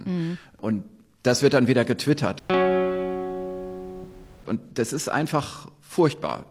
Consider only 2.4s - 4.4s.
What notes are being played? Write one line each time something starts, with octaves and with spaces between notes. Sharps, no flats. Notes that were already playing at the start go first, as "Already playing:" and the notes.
F#3 C#4